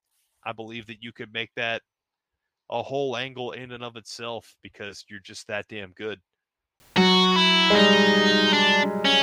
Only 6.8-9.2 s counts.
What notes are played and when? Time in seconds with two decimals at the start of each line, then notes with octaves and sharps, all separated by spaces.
6.97 F#3 F#4
7.36 E4
7.70 G#3
7.75 G3 D#4
8.53 D4
9.05 C#4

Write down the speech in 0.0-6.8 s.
I believe that you could make that a whole angle in and of itself because you're just that damn good.